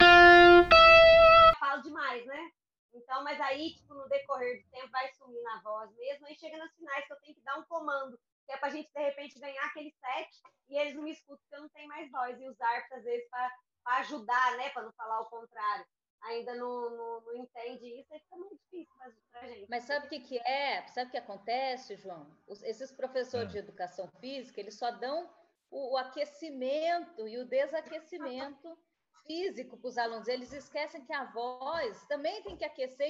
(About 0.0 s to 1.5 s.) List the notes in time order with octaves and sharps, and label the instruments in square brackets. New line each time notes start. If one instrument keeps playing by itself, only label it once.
[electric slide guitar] F4
E5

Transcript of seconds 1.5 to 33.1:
falo demais, né? Então, mas aí, tipo, no decorrer do tempo vai sumir na voz mesmo, aí chega nas finais que eu tenho que dar um comando, que é pra gente, de repente, ganhar aquele set e eles não me escutam porque eu não tenho mais voz, e usar, às vezes, para ajudar, né, para não falar o contrário. Ainda não, não, não entende isso, aí fica muito difícil para gente. Mas sabe o que, que é? Sabe o que acontece, João? Os, esses professores é. de educação física, eles só dão o, o aquecimento e o desaquecimento físico para os alunos. Eles esquecem que a voz também tem que aquecer